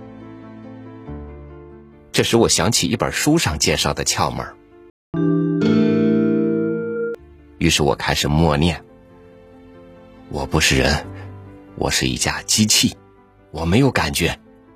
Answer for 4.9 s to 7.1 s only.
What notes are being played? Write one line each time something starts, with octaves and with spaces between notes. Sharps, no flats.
E3 D4 G4
A2 A3 A#4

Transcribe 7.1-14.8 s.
于是我开始默念。我不是人，我是一架机器，我没有感觉，